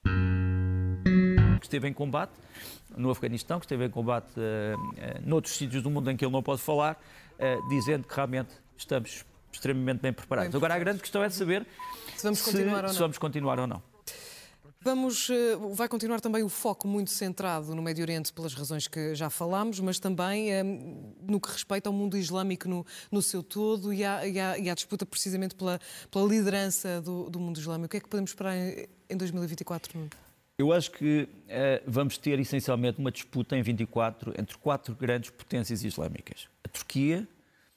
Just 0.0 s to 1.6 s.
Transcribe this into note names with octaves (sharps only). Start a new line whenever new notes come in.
F#2
F#3
G#1 G#2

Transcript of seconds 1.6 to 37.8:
que esteve em combate no Afeganistão, que esteve em combate noutros sítios do mundo em que ele não pode falar, dizendo que realmente estamos extremamente bem preparados. Bem, Agora, a grande questão é de saber se vamos continuar, se, se vamos continuar ou não. Vamos, eh, vai continuar também o foco muito centrado no Médio Oriente pelas razões que já falámos, mas também eh, no que respeita ao mundo islâmico no, no seu todo e à, e, à, e à, disputa precisamente pela, pela liderança do, do, mundo islâmico. O que é que podemos esperar em, em 2024? Eu acho que eh, vamos ter essencialmente uma disputa em 24 entre quatro grandes potências islâmicas: a Turquia,